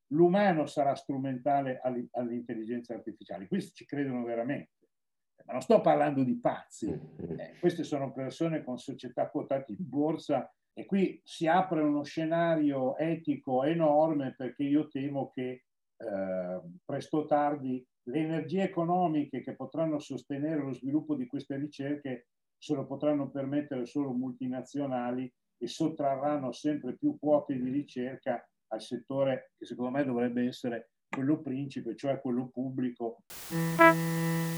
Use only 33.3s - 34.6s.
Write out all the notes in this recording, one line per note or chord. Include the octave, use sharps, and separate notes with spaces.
E3
E3 E4